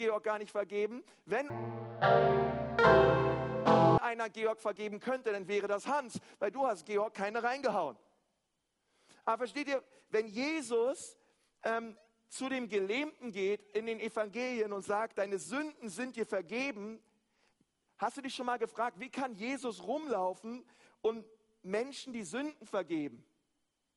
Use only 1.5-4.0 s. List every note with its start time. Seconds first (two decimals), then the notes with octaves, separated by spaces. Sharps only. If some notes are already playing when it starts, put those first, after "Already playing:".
Already playing: A#2 A3
2.02 D2 C3 G3 A#3
2.79 A#4
2.83 D2 C3 E3 A3 C5
3.66 F2 C3 E3 A3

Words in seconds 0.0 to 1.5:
Georg gar nicht vergeben. Wenn